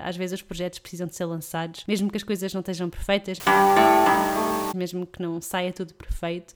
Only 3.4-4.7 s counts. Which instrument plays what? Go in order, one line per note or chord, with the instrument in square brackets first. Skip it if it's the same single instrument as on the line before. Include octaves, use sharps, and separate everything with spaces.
[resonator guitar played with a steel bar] G2 [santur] G4
[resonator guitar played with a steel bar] A2 [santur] A3
[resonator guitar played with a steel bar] G2 [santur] D#4
[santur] A3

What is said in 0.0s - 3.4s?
Às vezes os projetos precisam de ser lançados, mesmo que as coisas não estejam perfeitas,